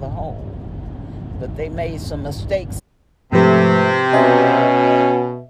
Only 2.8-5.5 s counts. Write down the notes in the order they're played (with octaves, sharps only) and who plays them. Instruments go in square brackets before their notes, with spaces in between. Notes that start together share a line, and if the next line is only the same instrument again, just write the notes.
[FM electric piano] G#2 F3 B4 [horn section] C3 [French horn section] A3
[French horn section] B2 [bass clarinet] C#4 [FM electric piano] D#5 E5